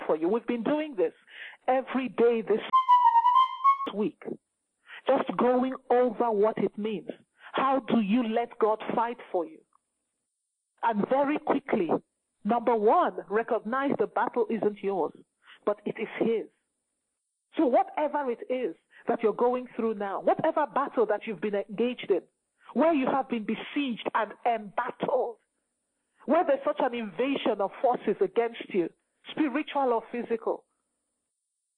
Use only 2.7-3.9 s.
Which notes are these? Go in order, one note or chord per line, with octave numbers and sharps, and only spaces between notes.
C6
B5
A#5
A#5
B5
C6
C#6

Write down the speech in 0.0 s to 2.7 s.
for you. We've been doing this every day this